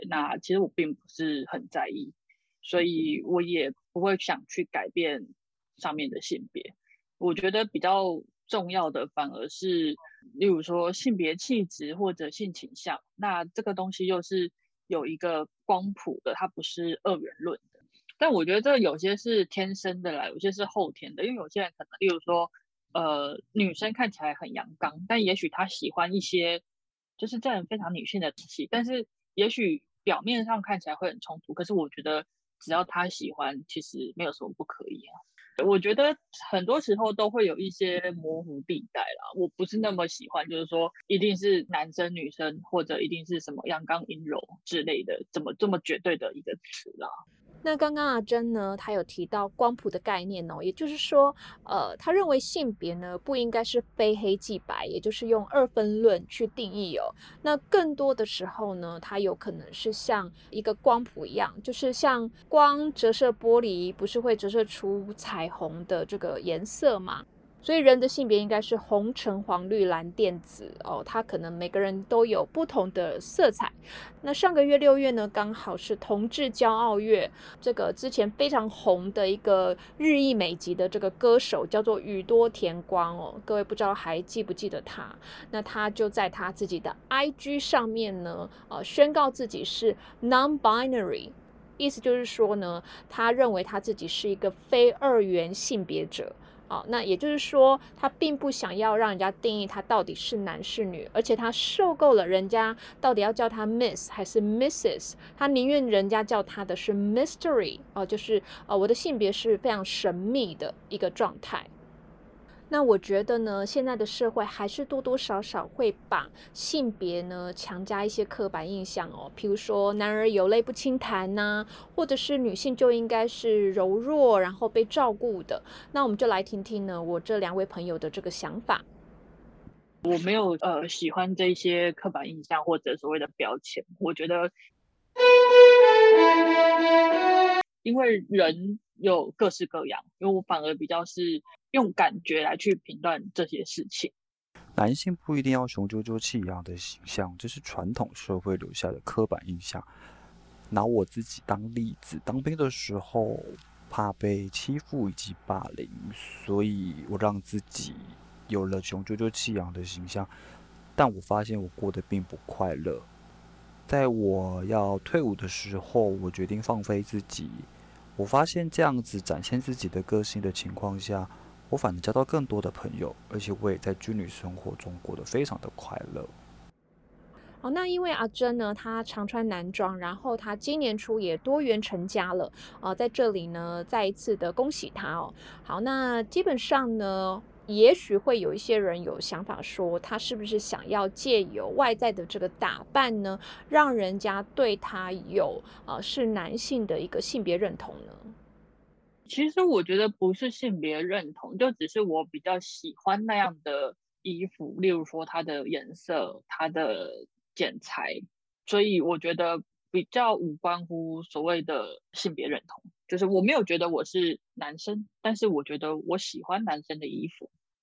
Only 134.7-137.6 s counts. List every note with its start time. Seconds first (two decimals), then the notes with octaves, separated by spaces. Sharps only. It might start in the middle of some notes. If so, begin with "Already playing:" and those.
135.18 B4
135.50 B4
135.84 A4
136.16 E4
136.48 E4
136.81 E4
137.14 F#4